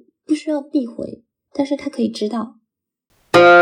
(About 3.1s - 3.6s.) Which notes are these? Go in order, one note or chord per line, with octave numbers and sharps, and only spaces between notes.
F3